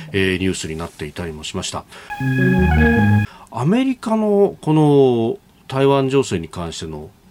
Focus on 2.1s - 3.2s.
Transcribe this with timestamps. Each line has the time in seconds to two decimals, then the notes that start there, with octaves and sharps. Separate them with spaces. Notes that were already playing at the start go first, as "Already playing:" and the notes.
Already playing: G#5
2.20 C3
2.38 F#3
2.58 D#2
2.71 F#5
2.77 A#3 G#5
2.97 G#2